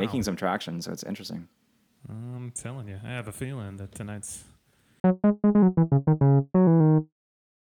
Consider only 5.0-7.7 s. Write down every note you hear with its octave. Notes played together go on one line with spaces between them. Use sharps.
F#3
G#3
G#3
G#3
F#3
E3
C#3
D#3
C#3
F#3
E3
D#3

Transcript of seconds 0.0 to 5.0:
making some traction. So it's interesting. I'm telling you, I have a feeling that tonight's